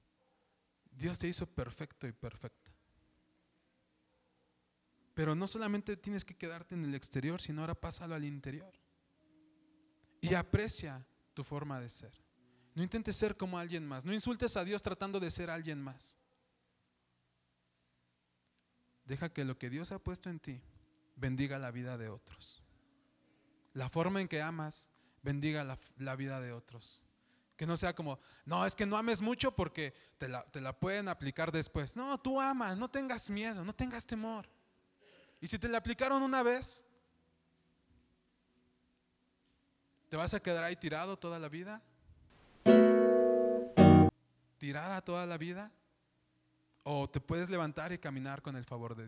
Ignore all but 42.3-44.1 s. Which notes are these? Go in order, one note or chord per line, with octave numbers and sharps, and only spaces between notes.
A3 B3 F#4 A#4 E5
F#2 D#3 A#3 F#4 A#4 D5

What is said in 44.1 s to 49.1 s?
¿Tirada toda la vida? ¿O te puedes levantar y caminar con el favor de